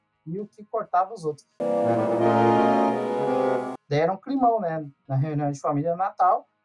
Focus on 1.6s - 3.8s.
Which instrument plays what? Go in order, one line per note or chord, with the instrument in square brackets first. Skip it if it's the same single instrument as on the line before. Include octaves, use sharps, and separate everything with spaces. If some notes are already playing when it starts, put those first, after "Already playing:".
Already playing: [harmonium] C3 E3 G3 A#3
[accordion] A#2
A2
A#2
[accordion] A#2 [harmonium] A3 C#4 F4 A#4 D#5
[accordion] B2
[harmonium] B2 G#3 B3
[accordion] C#3
C3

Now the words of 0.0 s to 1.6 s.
e o que cortava os outros.